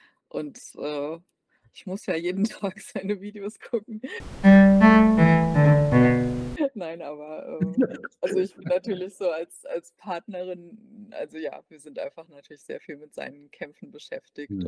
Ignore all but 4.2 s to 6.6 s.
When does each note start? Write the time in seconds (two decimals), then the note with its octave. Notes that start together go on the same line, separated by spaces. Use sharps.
4.44 G3
4.81 A3
5.18 E3
5.55 D3
5.92 B2